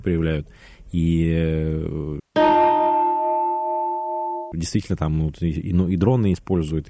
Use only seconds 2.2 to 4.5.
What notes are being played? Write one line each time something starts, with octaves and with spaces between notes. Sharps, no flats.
D#4 F4 D#5 A5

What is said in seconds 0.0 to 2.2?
проявляют и